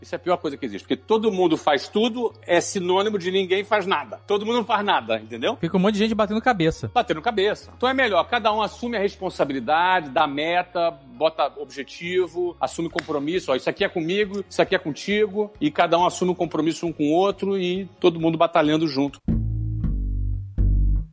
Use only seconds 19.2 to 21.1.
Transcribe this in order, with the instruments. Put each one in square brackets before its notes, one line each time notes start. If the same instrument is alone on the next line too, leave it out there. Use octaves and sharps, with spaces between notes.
[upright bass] A1 D#4
G1
G1 D#3